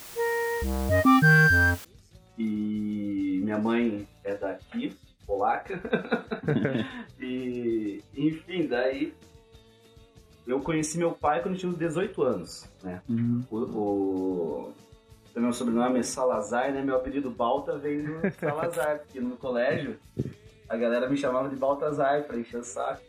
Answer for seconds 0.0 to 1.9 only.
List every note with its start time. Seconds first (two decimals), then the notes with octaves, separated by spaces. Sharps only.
0.16 A#4
0.62 C2
0.89 F#2 D#5
1.05 C4 D6
1.22 D#3 G6
1.50 F2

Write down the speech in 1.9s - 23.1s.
E minha mãe é daqui, polaca. e, enfim, daí eu conheci meu pai quando eu tinha uns 18 anos, né? Uhum. O, o- o meu sobrenome é Salazar, né? Meu apelido Balta vem do Salazar, porque no colégio a galera me chamava de Baltazar pra encher o saco.